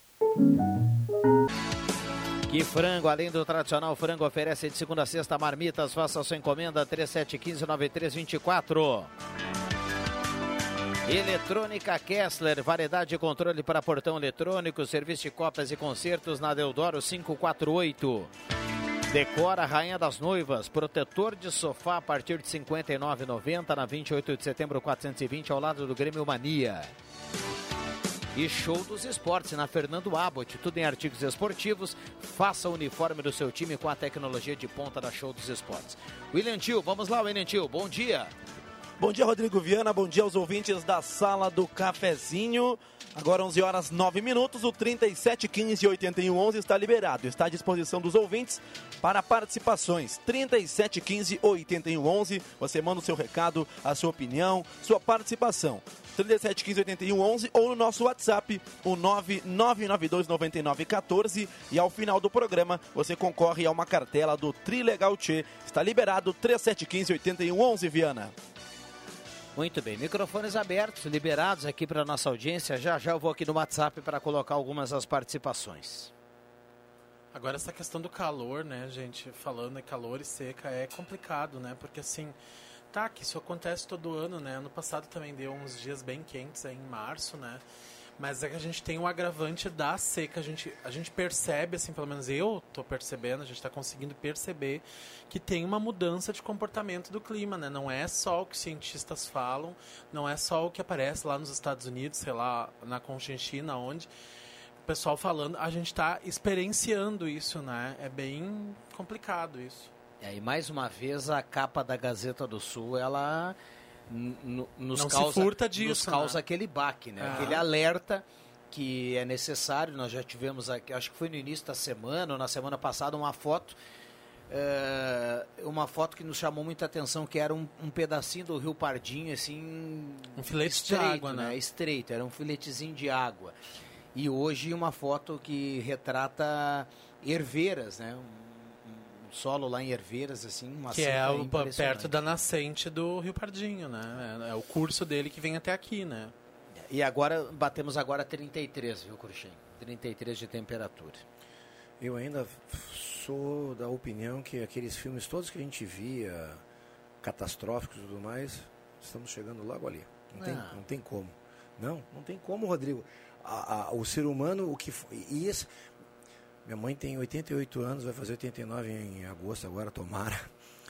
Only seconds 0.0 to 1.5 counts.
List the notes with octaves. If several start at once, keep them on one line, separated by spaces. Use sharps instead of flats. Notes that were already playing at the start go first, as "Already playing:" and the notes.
A4
D#3 G#3 A#3 B3 C#4
G2 D#4 F#5
A#2
G#4 D#5
B2 C4 G#4 A#5 F#6